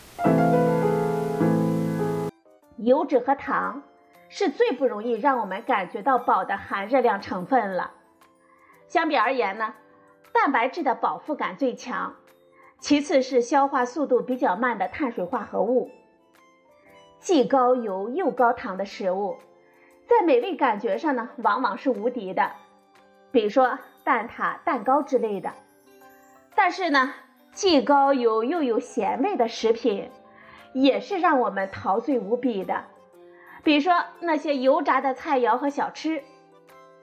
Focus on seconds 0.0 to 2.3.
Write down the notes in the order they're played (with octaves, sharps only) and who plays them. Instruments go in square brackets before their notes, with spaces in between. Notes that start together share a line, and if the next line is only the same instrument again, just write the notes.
[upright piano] F5
C3 E3 A3 C4 E5
F5
B4
A4
G#4
A2 E3 A3 C4
G#4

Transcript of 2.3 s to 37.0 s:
油脂和糖是最不容易让我们感觉到饱的含热量成分了。相比而言呢，蛋白质的饱腹感最强，其次是消化速度比较慢的碳水化合物。既高油又高糖的食物，在美味感觉上呢，往往是无敌的，比如说蛋挞、蛋糕之类的。但是呢，既高油又有咸味的食品，也是让我们陶醉无比的，比如说那些油炸的菜肴和小吃。